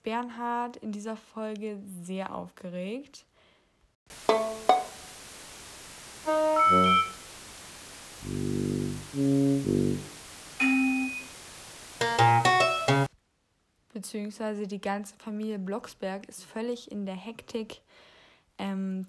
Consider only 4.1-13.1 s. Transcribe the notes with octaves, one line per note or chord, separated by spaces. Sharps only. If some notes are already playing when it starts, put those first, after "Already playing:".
A3
F#5
D#4
E6 C#7
F#2
E6 D7 G7
G1
C#3
G1
C4 D#7
A#3
A#2
F#4
E5
C#3